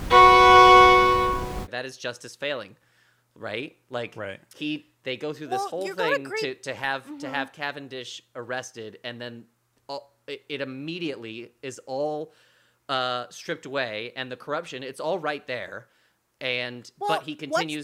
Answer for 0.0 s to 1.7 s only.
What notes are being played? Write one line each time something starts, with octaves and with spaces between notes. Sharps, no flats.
F#4 B4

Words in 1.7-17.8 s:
That is justice failing, right? Like Right. he they go through this Well, whole thing agree- to to have to have Cavendish arrested, and then all, it, it immediately is all uh, stripped away, and the corruption it's all right there, and Well, but he continues.